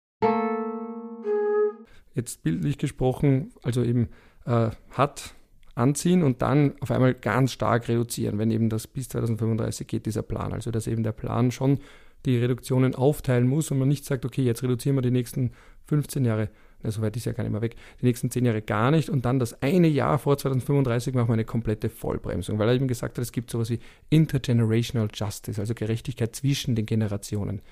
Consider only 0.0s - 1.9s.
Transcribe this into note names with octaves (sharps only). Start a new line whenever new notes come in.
A3 A#3 A4
G#4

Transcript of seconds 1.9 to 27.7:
jetzt bildlich gesprochen, also eben äh, hat, anziehen und dann auf einmal ganz stark reduzieren, wenn eben das bis 2035 geht, dieser Plan. Also dass eben der Plan schon die Reduktionen aufteilen muss und man nicht sagt, okay, jetzt reduzieren wir die nächsten 15 Jahre, na, so weit ist ja gar nicht mehr weg, die nächsten 10 Jahre gar nicht und dann das eine Jahr vor 2035 machen wir eine komplette Vollbremsung, weil er eben gesagt hat, es gibt sowas wie Intergenerational Justice, also Gerechtigkeit zwischen den Generationen.